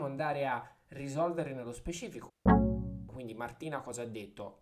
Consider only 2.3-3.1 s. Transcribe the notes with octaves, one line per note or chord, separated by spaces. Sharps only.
B1 A2 F#3 C#4